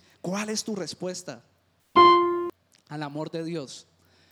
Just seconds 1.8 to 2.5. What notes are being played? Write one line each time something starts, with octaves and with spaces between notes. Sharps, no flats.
F4 C6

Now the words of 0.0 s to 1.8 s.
¿Cuál es tu respuesta